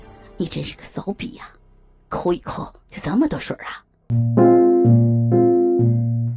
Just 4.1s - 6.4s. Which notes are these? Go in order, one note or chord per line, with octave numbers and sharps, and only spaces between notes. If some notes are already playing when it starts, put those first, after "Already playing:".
Already playing: A#2
G#3 C4 F4
A#2
G#3 C4 F4
A#2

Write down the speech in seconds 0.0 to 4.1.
你真是个骚逼呀！抠一抠就这么多水啊！